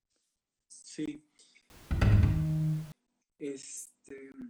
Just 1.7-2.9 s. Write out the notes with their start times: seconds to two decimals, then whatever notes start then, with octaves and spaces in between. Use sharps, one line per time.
1.91 E2
2.01 G#2
2.12 E2
2.23 D#3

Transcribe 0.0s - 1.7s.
Sí.